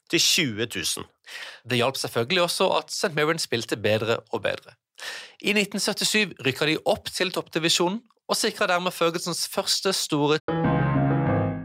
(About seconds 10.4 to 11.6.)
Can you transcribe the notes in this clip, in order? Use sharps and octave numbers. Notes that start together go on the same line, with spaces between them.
E3
C#2
C#3
C#2
E3
G#1